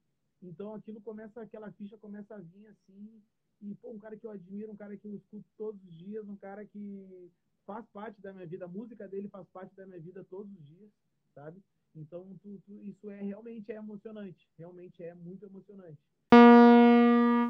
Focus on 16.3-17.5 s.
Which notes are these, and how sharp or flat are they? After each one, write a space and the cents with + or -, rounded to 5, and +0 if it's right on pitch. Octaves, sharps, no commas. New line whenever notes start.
A#3 +35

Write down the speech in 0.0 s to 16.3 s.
Então aquilo começa, aquela ficha começa a vir assim, e pô, um cara que eu admiro, um cara que eu escuto todos os dias, um cara que faz parte da minha vida, a música dele faz parte da minha vida todos os dias, sabe? Então tu, tu, isso é realmente é emocionante, realmente é muito emocionante.